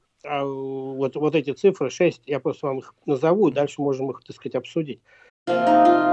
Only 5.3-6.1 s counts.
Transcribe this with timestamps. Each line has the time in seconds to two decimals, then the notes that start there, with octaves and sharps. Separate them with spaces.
5.47 C3 F3 A#3 F4
5.67 D#4
5.85 F4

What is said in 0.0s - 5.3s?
а вот, вот эти цифры, 6, я просто вам их назову, дальше можем их, так сказать, обсудить.